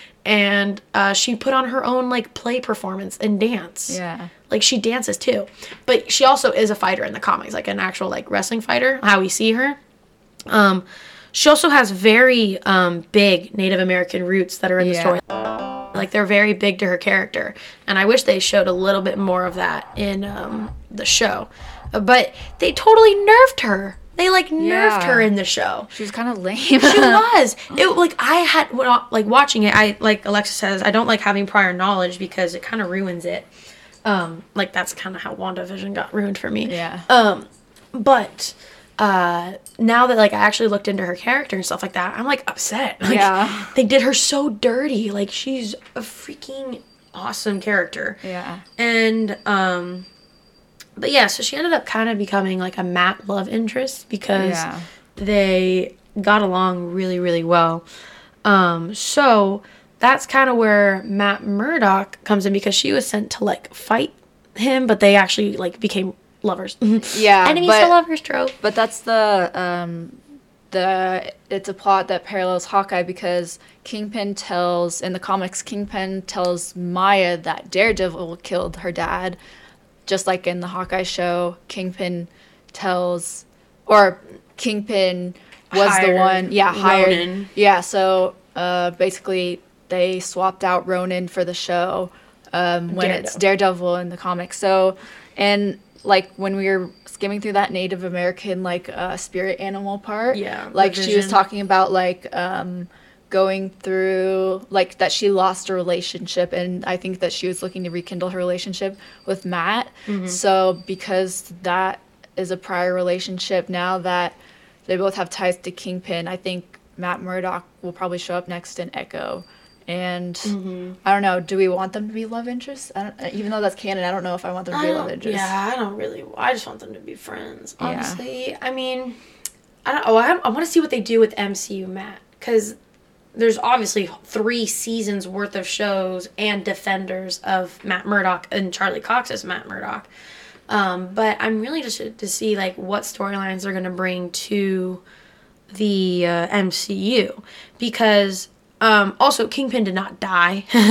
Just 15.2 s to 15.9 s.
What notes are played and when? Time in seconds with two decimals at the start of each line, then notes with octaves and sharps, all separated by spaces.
15.30 A2 G3
15.45 A3
15.58 G3 C4